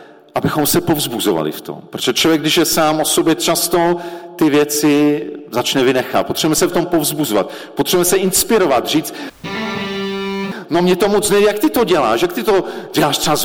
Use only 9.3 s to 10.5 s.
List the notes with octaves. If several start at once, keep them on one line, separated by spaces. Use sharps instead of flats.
G3
A3
G3
G3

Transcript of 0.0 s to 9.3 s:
abychom se povzbuzovali v tom. Protože člověk, když je sám o sobě často, ty věci začne vynechat. Potřebujeme se v tom povzbuzovat. Potřebujeme se inspirovat, říct,